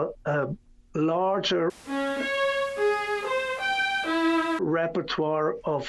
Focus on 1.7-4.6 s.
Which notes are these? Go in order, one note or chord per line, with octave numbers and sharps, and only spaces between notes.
C#4
C#5
G#4
C5
G5
E4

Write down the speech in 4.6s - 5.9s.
repertoire of